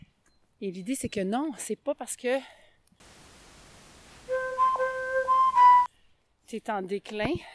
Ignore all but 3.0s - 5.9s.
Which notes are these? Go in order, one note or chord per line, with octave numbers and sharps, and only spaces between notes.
C5
C6
C5
C6
B5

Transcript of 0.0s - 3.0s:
Et l'idée, c'est que non, c'est pas parce que